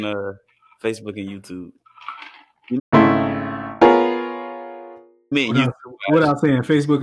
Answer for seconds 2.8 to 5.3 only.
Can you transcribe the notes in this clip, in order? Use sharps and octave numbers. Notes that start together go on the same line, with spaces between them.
G#1 C#3 A3 E4 C6
B3 F4 G#4 A#4 C#5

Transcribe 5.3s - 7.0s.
meant What what I was saying, Facebook